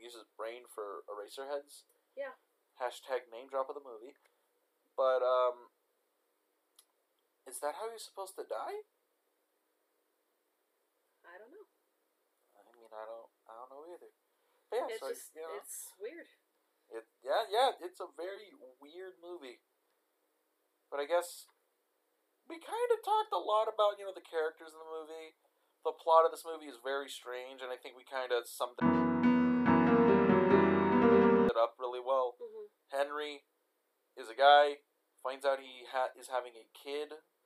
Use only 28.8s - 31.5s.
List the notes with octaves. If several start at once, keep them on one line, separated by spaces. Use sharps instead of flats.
F#2 E3 B3
B3
F#2 E3 B3
A#3
G3
F#3
F#2 E3 G3
B3
A#3
G3
A#3